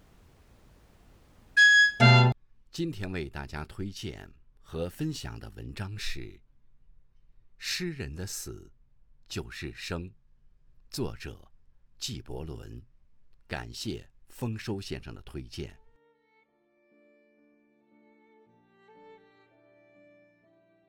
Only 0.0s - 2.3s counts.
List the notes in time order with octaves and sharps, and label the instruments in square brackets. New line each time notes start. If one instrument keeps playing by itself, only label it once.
[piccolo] G#6
[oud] B2 G3 A3 [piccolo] F5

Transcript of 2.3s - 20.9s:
今天为大家推荐和分享的文章是《诗人的死就是生》，作者纪伯伦。感谢丰收先生的推荐。